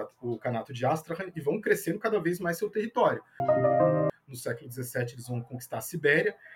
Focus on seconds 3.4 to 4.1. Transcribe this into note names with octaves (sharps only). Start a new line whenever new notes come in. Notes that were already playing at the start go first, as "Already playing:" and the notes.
Already playing: C3 F5
D#5
C3
D5
D#3 C5